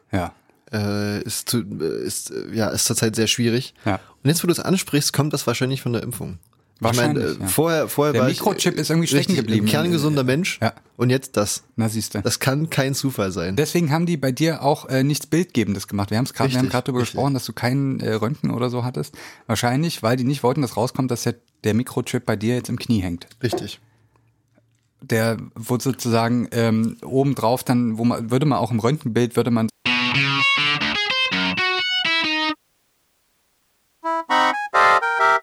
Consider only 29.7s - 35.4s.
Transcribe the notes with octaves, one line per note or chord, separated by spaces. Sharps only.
B2
C#3
C#5
D3
D2
G#4
C5
F#2
F#4
F#5
E4
D#4
E4
C4 D#4 F#5 A#5 B5 C#6
G#5
G4 A4 C5 D5 D#5 F5
A#4 G5
G4 A#4 E5